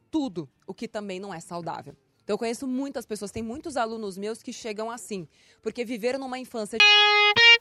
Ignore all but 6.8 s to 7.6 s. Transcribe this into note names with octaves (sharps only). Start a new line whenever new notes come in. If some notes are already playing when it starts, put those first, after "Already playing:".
Already playing: G#4
A#4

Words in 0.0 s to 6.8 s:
tudo, o que também não é saudável. Então, eu conheço muitas pessoas, tem muitos alunos meus que chegam assim, porque viveram numa infância